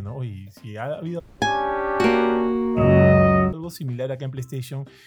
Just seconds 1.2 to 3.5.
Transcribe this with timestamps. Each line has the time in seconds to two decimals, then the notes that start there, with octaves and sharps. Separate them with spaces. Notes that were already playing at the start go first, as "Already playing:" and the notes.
1.42 C#4 D4 G4 G#5
2.00 A#3 F#4
2.78 C#2 F#2 F#3 D#5